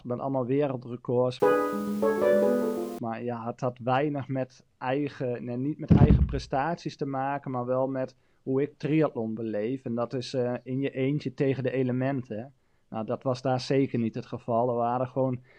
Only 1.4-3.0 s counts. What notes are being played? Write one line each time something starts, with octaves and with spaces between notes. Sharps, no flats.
D4 G#4 B4
D4
G#3
G#3
D4 A4 C#5
F#4 B4 D5
G#3
B3 G#4 B4
F4 A4
F4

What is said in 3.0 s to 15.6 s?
Maar ja, het had weinig met eigen, nee, niet met eigen prestaties te maken. Maar wel met hoe ik triathlon beleef. En dat is eh, in je eentje tegen de elementen. Nou, dat was daar zeker niet het geval. Er waren gewoon